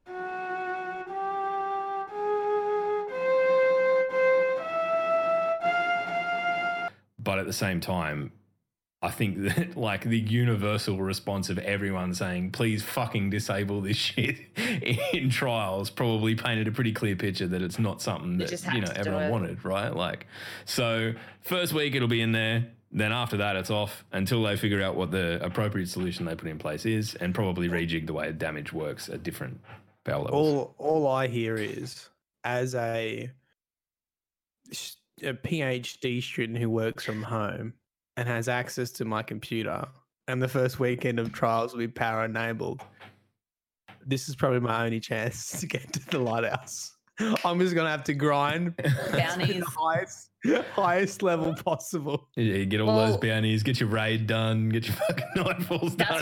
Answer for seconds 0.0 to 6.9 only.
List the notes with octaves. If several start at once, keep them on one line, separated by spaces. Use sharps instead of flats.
F#4
G4
G#4
C5
C5
E5
F5
F5